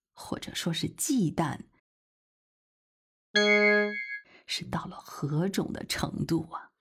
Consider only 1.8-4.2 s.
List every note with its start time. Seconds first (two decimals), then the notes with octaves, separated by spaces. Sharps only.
3.36 G#3 G#6 C7 C#7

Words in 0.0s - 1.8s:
或者说是忌惮，